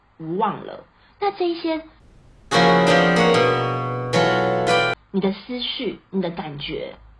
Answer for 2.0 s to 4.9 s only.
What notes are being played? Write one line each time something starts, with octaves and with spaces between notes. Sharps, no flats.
C#3 F3 A#3 E4 F#4 G#4
F3 B3 C4 D4
A#3 C#5 F#5
B2
E3 F#3 F4 A4
F4 B4 D5 G5